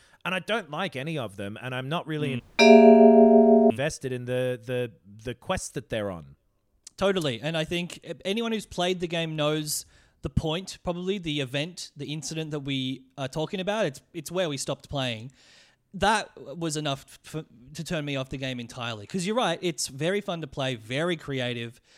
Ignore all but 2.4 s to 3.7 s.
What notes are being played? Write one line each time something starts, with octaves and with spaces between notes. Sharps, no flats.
A#3 G4 G#4 D5 E5 F5